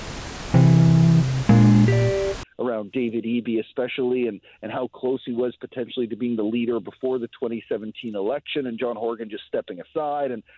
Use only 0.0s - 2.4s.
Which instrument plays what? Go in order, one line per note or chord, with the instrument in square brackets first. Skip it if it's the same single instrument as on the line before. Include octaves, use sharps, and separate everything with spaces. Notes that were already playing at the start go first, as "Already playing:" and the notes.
[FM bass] C3 [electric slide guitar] E3
[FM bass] A#2 [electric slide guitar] G#3 D4
[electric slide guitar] G4 D5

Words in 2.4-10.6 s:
around David Eby, especially, and, and how close he was potentially to being the leader before the 2017 election, and John Horgan just stepping aside, and